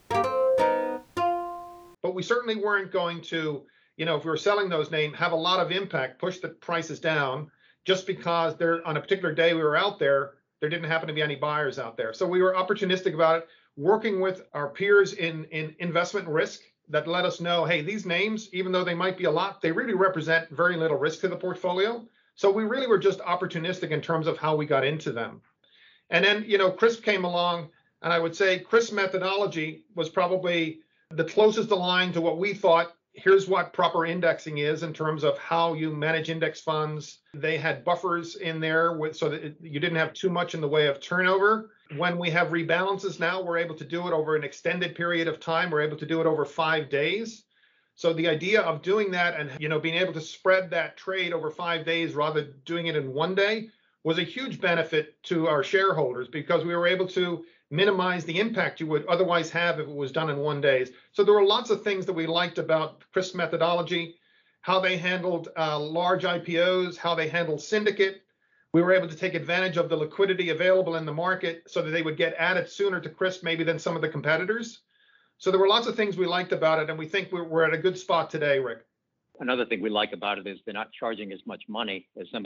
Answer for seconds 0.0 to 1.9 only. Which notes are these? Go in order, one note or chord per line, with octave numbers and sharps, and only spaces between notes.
A#3 G4
C4
B3 D#4 A#4
F4